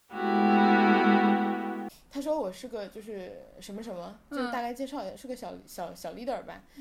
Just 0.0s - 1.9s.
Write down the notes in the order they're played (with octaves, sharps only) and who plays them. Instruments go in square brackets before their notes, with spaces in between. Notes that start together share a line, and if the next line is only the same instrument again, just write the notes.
[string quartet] G#3 A3 B3 E4 F#4 G4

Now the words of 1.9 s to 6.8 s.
他说我是个就是什么什么，就是大概介绍一下，是个小小小 leader 吧，